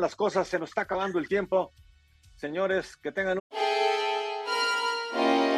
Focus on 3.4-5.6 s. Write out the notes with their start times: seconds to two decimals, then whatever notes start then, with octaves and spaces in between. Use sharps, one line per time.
3.54 G#4 A4 E5 G5
4.47 A#4 B5 F6
5.12 A#3 C#4 E4 F4 G4 D#5